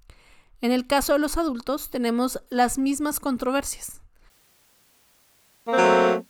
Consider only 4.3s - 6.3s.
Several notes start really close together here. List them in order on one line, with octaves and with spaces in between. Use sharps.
A#3 C4 F#3 A3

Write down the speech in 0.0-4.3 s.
En el caso de los adultos tenemos las mismas controversias.